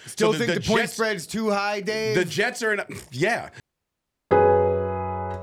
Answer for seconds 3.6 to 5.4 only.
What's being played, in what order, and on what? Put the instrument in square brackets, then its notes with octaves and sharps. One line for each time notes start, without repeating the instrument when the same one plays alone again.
[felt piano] F#2 G#4 B4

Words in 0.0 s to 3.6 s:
Still so think the, point Jets- spread's too high, Dave. The Jets are in, a, yeah.